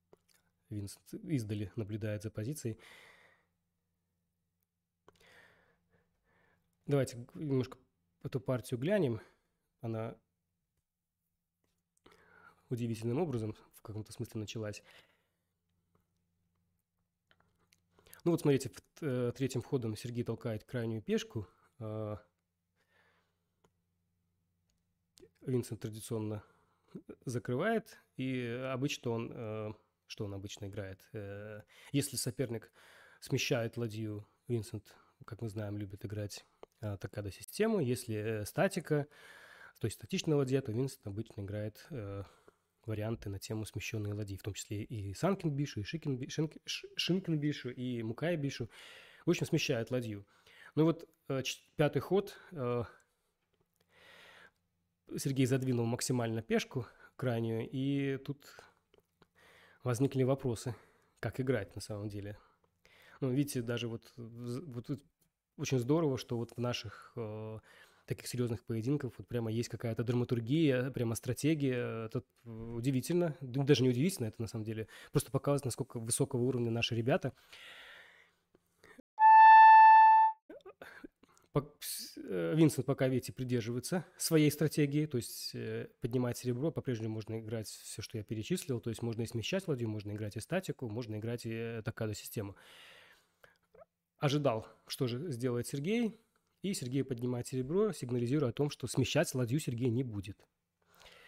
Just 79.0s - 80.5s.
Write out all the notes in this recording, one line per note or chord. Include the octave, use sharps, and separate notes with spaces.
A5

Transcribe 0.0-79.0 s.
Винсент издали наблюдает за позицией. Давайте немножко эту партию глянем. Она удивительным образом в каком-то смысле началась. Ну вот смотрите, э, третьим ходом Сергей толкает крайнюю пешку. А, Винсент традиционно закрывает, и обычно он, э, что он обычно играет? Э, если соперник смещает ладью, Винсент, как мы знаем, любит играть такая систему. Если статика, то есть статичная ладья, то Винсент обычно играет варианты на тему смещенной ладьи, в том числе и Санкенбишу, и Шикенби, Шенк, Шинкенбишу, и Мукайбишу. В общем, смещает ладью. Ну вот э, пятый ход э, Сергей задвинул максимально пешку крайнюю, и тут возникли вопросы, как играть на самом деле. Ну, видите, даже вот, вот очень здорово, что вот в наших э, таких серьезных поединков вот прямо есть какая-то драматургия, прямо стратегия. Это удивительно, даже не удивительно, это на самом деле просто показывает, насколько высокого уровня наши ребята.